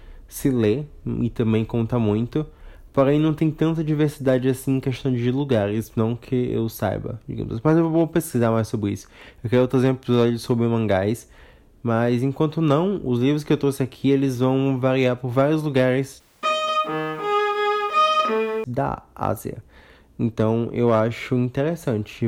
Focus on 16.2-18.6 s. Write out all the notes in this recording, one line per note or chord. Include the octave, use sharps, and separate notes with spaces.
D#5
D#3
G#4
G#4
D#5
A3